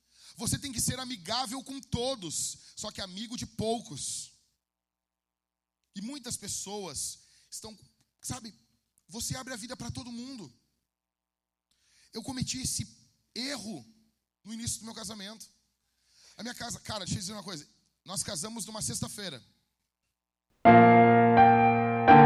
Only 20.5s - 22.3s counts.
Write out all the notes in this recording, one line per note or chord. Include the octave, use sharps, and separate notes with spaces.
A#2 F3 A#3 F5
G5
D3 A#3 G5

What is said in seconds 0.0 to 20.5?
Você tem que ser amigável com todos, só que amigo de poucos. E muitas pessoas estão, sabe, você abre a vida para todo mundo. Eu cometi esse erro no início do meu casamento. A minha casa, cara, deixa eu dizer uma coisa. Nós casamos numa sexta-feira.